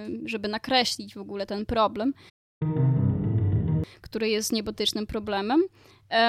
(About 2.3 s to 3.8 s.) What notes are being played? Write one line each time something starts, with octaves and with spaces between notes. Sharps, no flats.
D#3
C3
G2
A#1
A2
G1
D#2
D#3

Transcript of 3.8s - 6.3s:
który jest niebotycznym problemem